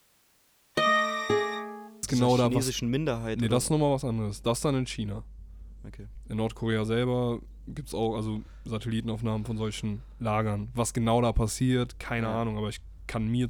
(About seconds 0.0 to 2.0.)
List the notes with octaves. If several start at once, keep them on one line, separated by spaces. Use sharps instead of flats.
A3 D#5 D6 A#6
G#4